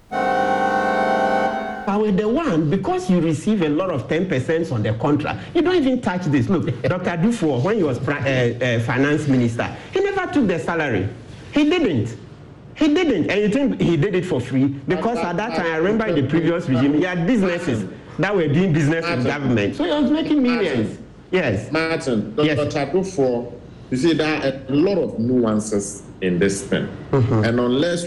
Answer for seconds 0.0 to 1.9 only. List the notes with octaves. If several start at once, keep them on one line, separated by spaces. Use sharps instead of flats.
G2 D#3 G#3 A3 C4 F#5